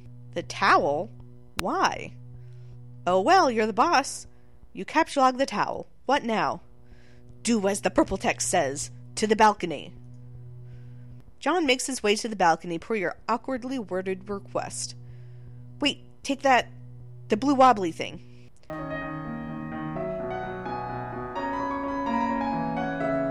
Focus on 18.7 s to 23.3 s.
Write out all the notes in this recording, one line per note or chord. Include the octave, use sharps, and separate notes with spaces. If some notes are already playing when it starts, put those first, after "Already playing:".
Already playing: D#3 D#5
C#4
D#5
D#3
A#3
D#3
D#3
F#3 E5
B2
F#5
F#3
B2 G#5
B2
B2
C#4 A#5
B5
C#4
C#6
C#4 B5
A#3 A#5
B5
A#5
C#4
G#5
E3
C#4 F#5
C#3 E5